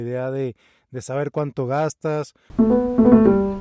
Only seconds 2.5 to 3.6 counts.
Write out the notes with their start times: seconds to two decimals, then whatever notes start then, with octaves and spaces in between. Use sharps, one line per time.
2.59 A3
2.70 B3
2.98 A3
3.05 B3
3.12 A3
3.25 G3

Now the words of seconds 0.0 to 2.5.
idea de, de, saber cuánto gastas,